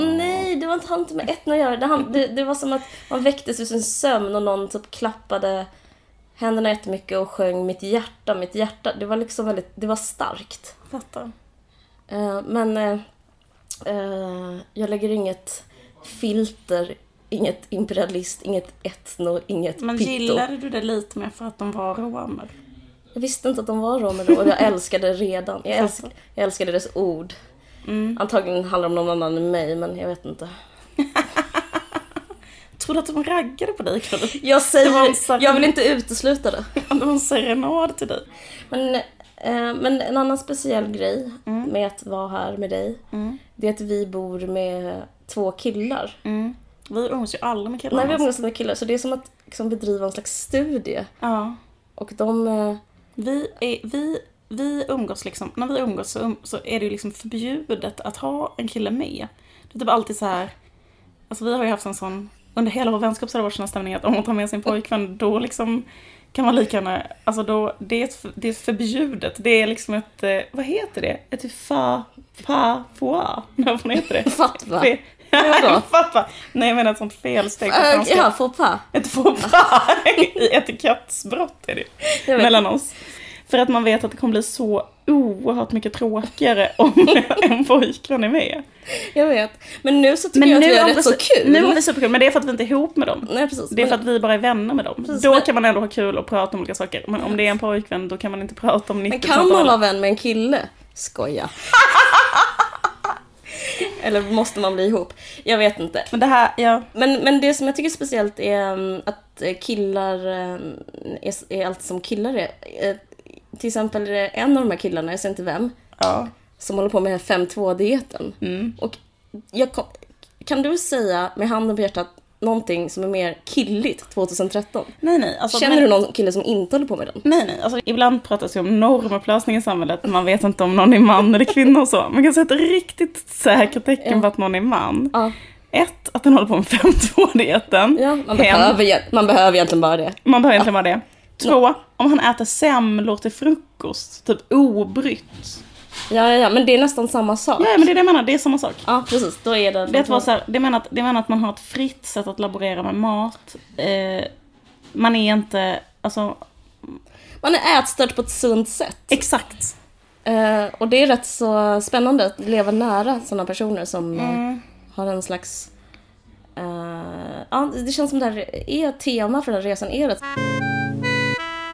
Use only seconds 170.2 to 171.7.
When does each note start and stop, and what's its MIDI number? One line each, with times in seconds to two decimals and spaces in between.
170.22 170.33 61
170.37 171.34 45
170.37 171.34 49
170.37 170.59 72
170.60 170.86 79
171.03 171.37 71
171.39 171.71 64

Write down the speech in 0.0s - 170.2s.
Nej, det var inte, inte med etno att göra. Det, han- det, det var som att man väcktes ur sin sömn och någon typ klappade händerna jättemycket och sjöng mitt hjärta, mitt hjärta. Det var liksom väldigt, det var starkt. Fattar. Eh, men eh, eh, jag lägger inget filter, inget imperialist, inget etno, inget Men pitto. gillade du det lite mer för att de var romer? Jag visste inte att de var romer då och jag älskade redan. Jag, älsk, jag älskade deras ord. Mm. Antagligen handlar det om någon annan än mig, men jag vet inte. Tror du att de raggade på dig, Karin? Jag säger, jag vill inte utesluta det. Det var en serenad till dig. Men, eh, men en annan speciell grej med att vara här med dig, Mm. det är att vi bor med två killar. Mm. Vi umgås ju aldrig med killarna. Nej, vi umgås med killar, så det är som att liksom, bedriva en slags studie. Ja. Och de... Eh, Vi, är, vi, vi umgås liksom, när vi umgås så, um, så är det ju liksom förbjudet att ha en kille med. Det är typ alltid så här, alltså vi har ju haft en sån, under hela vår vänskap så har det varit sån här stämning att om man tar med sin pojkvän då liksom kan man lika gärna, alltså då, det är, ett, det är förbjudet. Det är liksom ett, eh, vad heter det? Ett fa, fa, foa? Vad fan heter det? Vadå? Fatwa? Nej jag menar ett sånt felsteg äh, ja, faux pas. Ett faux pas i etikettsbrott är det mellan oss. För att man vet att det kommer bli så oerhört mycket tråkigare om en pojkvän är med. Jag vet. Men nu så tycker jag att vi har rätt så kul. Nu har vi superkul, men det är för att vi inte är ihop med dem. Nej, precis. Det är för Men- att vi bara är vänner med dem. Precis, Då men- kan man ändå ha kul och prata om olika saker. Men om det är en pojkvän, då kan man inte prata om 90% Men kan man vara vän med en kille? Skoja. Eller måste man bli ihop? Jag vet inte. Men det här, ja. Men, men det som jag tycker är speciellt är um, att killar um, är, är allt som killar är. Till exempel är det en av de här killarna, jag säger inte vem, ja. som håller på med 5-2-dieten. Mm. Och jag kom, kan du säga med handen på hjärtat någonting som är mer killigt 2013? Nej, nej. Alltså, Känner men, du någon kille som inte håller på med den? Nej, nej. Alltså, ibland pratas det om normupplösning i samhället. Man vet inte om någon är man eller kvinna och så. Man kan säga ett riktigt säkert tecken Ja. på att någon är man. Ja, Ett, att den håller på med 5-2-dieten. ja man, behöver, man behöver egentligen bara det. Man behöver egentligen bara det. Två, om han äter semlor till frukost, typ obrytt. Ja, ja, ja, men det är nästan samma sak. Ja, men det är det jag menar, det är samma sak. Ja, precis. Då är det... Det, att vara så här, det, menar att, det menar att man har ett fritt sätt att laborera med mat. Eh, man är inte, alltså, Man är ätstörd på ett sunt sätt. exakt. Eh, och det är rätt så spännande att leva nära sådana personer som eh, Mm. har en slags... eh, ja, det känns som det här är tema för den här resan är rätt